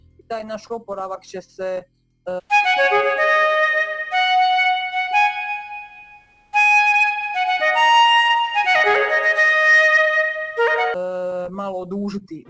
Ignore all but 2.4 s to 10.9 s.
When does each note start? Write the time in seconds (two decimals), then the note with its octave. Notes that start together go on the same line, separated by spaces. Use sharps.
2.51 G#5
2.64 F#5
2.78 C#5
2.91 G#4
3.04 C#5
3.17 D#5
4.12 F#5
4.93 F#5
5.12 G#5
6.54 G#5
7.34 F#5
7.47 F#5
7.61 D#5
7.75 A#5
8.55 G#5
8.65 F#5
8.75 D#5
8.85 G#4
8.95 C#5
9.09 D#5
9.23 D#5
9.36 D#5
10.57 A#4
10.67 D#5
10.77 F#5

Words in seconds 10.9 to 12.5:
malo odužiti.